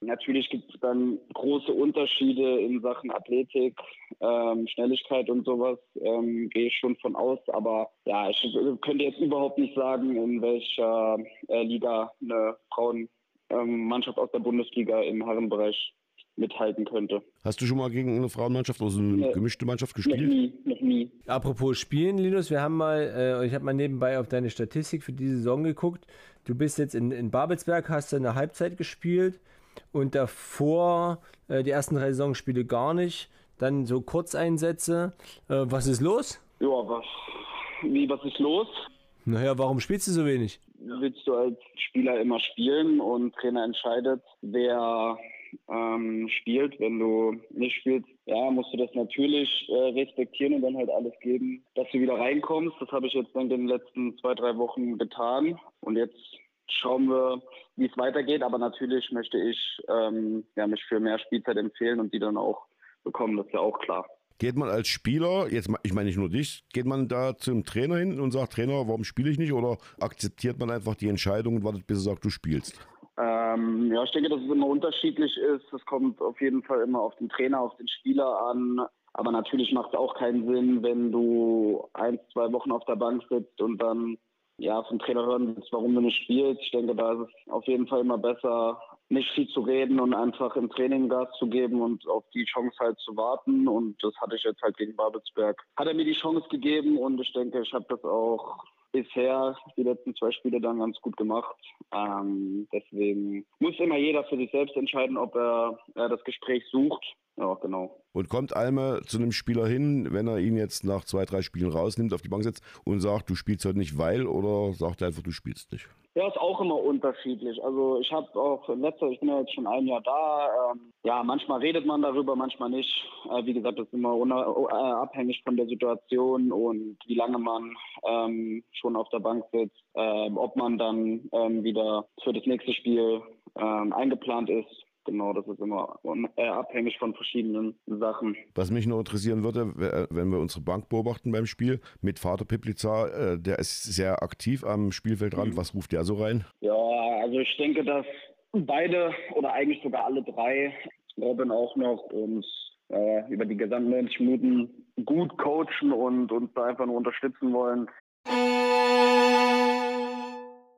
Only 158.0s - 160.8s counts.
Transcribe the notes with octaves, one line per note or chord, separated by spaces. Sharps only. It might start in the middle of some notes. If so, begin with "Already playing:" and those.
B3 A5